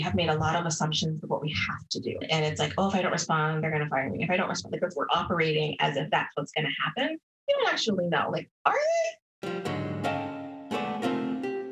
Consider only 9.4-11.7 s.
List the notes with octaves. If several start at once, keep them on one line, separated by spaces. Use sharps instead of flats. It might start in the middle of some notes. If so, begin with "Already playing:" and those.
F3 G3
G#2 D3 F#3 G#3
C#4 A4 D#5 F5 G5 A5
G#3 A3 B3 A4 D5
A3 C4 F4 A#4
G4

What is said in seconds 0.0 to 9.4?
have made a lot of assumptions of what we have to do. And it's like, oh, if I don't respond, they're gonna fire me. If I don't respond, because we're operating as if that's what's gonna happen. You don't actually know. Like, are they?